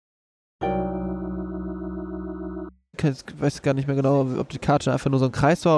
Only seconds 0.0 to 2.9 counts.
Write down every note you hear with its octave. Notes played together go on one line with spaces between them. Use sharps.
C2 F#3 D#4 E4 F#4 A#4 D5 G5